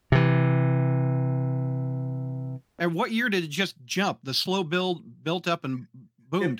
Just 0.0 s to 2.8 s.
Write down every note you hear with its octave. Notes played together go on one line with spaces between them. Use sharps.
C3 E3